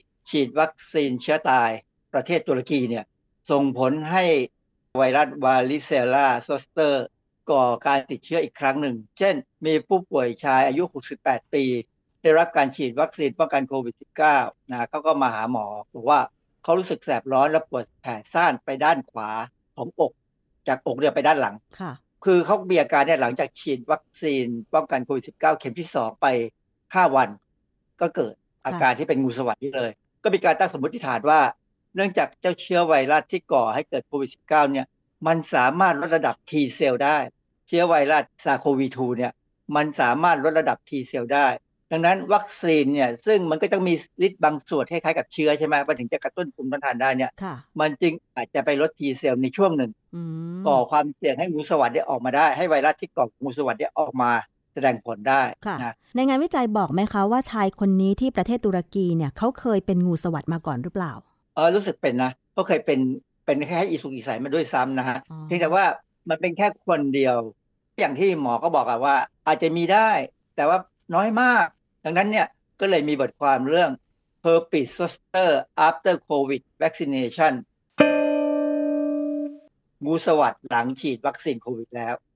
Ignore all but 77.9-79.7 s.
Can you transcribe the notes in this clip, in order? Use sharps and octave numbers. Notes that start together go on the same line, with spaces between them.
D4 C5 D5 D#5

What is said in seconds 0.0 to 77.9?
ฉีดวัคซีนเชื้อตายประเทศตุรกีเนี่ยส่งผลให้ ไวรัส varicella zoster ก่อการติดเชื้ออีกครั้งหนึ่ง เช่น มีผู้ป่วยชายอายุ 68 ปี ได้รับการฉีดวัคซีนป้องกันโควิด -19 นะเขาก็มาหาหมอบอกว่า เขารู้สึกแสบร้อนและปวดแผ่ซ่านไปด้านขวาของอกจากอกเนี่ยไปด้านหลัง ค่ะคือเขามีอาการเนี่ยหลังจากฉีดวัคซีนป้องกันโควิด -19 เข็มที่2ไป 5วัน ก็เกิดอาการที่เป็นงูสวัสด์นี่เลยก็มีการตั้งสมมติฐานว่า เนื่องจากเจ้าเชื้อไวรัสที่ก่อให้เกิดโควิด -19 เนี่ย มันสามารถลดระดับ T เซลล์ได้ เชื้อไวรัสซาโควี2เนี่ย มันสามารถลดระดับ T เซลล์ได้ ดังนั้นวัคซีนเนี่ยซึ่งมันก็ต้องมี ฤทธิ์บางส่วนคล้ายๆกับเชื้อใช่ไหมมันถึงจะกระตุ้นภูมิต้านทานได้เนี่ยค่ะมันจึงอาจจะไปลด T เซลล์ในช่วงหนึ่งอื มก่อความเสี่ยงให้งูสวัสด์ได้ออกมาได้ ให้ไวรัสที่ก่องูสวัสด์ได้ออกมาแสดงผลได้ค่ะนะในงานวิจัยบอกไหมคะว่าชายคนนี้ที่ประเทศตุรกีเนี่ยเขาเคยเป็นงูสวัสด์มาก่อนหรือเปล่าเออรู้สึกเป็นนะก็เคยเป็นเป็นแค่อีสุกอีใสมาด้วยซ้ำนะฮะอ๋อเพียงแต่ว่ามันเป็นแค่คนเดียวอย่างที่หมอก็บอกอะว่าอาจจะมีได้แต่ว่าน้อยมากดังนั้นเนี่ยก็เลยมีบทความเรื่อง herpes zoster after covid vaccination